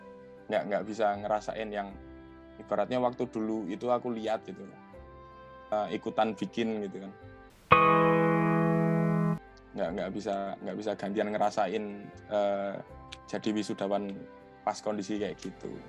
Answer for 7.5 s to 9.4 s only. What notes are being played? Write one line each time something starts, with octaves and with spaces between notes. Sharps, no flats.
E3 G#3 B4 C#6 D#6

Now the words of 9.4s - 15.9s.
Nggak nggak bisa nggak bisa gantian ngerasain uh, jadi wisudawan pas kondisi kayak gitu.